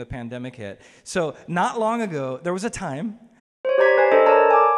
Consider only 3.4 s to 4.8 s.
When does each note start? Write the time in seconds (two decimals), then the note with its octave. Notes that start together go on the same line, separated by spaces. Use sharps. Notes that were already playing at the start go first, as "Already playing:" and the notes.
3.65 C5 C#5
3.78 G4 C5 D5 A#5 G#6 B6
3.98 B4 C5 G#5
4.12 D4 A4 C5 D#5
4.26 A4 A#4 C#5 D5 A5 A#5
4.51 G#5 D6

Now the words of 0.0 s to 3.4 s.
the pandemic hit. So, not long ago, there was a time